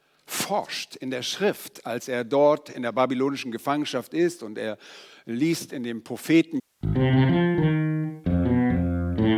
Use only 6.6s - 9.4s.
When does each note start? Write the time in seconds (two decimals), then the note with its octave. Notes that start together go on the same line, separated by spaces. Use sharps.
6.83 G#1
6.96 C3
7.13 C3
7.29 F3
7.58 D#3
8.26 F2
8.45 B2
8.70 F2
9.18 A2